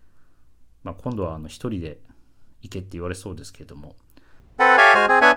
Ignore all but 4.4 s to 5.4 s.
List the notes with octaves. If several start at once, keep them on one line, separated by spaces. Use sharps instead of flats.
C4 A4 B4 F#5
G4 A4 C#5 E5 F5 G#5
G#3 F#4 C5 G#5 F6
C4 G#4
B3 D4 C#5 E5 F#5 G#5